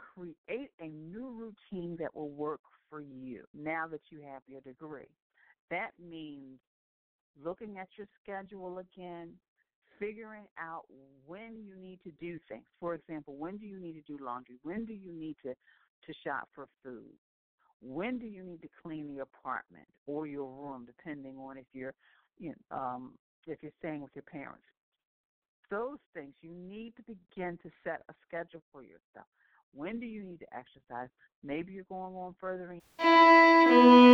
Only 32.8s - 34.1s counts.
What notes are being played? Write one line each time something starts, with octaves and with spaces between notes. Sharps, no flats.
E4
B3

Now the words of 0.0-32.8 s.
to create a new routine that will work for you now that you have your degree. That means looking at your schedule again, figuring out when you need to do things. For example, when do you need to do laundry? When do you need to, to shop for food? When do you need to clean the apartment or your room, depending on if you're you know, um, if you're staying with your parents? Those things, you need to begin to set a schedule for yourself. When do you need to exercise? Maybe you're going on further in